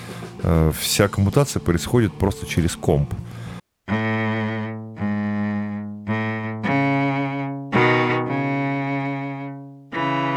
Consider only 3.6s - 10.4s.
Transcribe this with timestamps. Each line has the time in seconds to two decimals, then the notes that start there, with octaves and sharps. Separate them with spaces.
3.87 A2
4.97 G#2
6.07 A2
6.63 C#3
7.73 B2 D#3
8.28 C#3
9.93 C#3 E3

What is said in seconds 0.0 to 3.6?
э, вся коммутация происходит просто через комп.